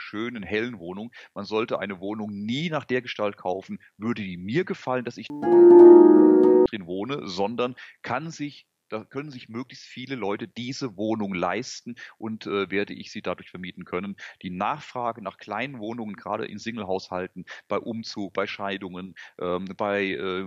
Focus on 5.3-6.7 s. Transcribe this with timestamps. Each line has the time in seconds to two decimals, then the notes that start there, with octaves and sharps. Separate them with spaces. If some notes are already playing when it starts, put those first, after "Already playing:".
Already playing: D3
5.42 A#2 F3 A#3 F4 G#4
5.52 D#4 F#4
5.70 D4 F4
5.79 G#2 F3 A#3 D#4 F#4
6.16 B2 F#3 A#3
6.43 D#4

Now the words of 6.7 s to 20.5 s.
drin wohne, sondern kann sich da können sich möglichst viele Leute diese Wohnung leisten und äh, werde ich sie dadurch vermieten können. Die Nachfrage nach kleinen Wohnungen, gerade in Singlehaushalten, bei Umzug, bei Scheidungen, ähm, bei äh,